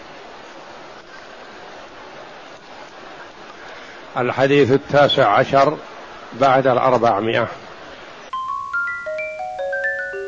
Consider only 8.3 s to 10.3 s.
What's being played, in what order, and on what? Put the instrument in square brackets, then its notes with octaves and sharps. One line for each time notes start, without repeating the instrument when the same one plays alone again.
[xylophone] C6
C#6
F6
B6
D#5
D7
F#5
C#5
G6
A6
F#6
G4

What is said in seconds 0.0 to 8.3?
الحديث التاسع عشر بعد الأربعمائة.